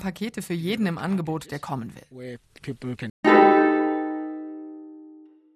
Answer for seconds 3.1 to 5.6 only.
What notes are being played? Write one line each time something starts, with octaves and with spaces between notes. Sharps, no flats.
D#4 G4 A4 B4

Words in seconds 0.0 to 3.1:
Pakete für jeden im Angebot, der kommen will.